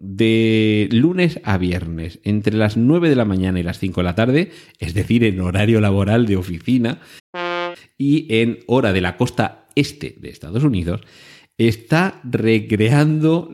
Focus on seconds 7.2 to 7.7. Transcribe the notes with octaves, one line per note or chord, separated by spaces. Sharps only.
F3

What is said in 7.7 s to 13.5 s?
y en hora de la costa este de Estados Unidos, está recreando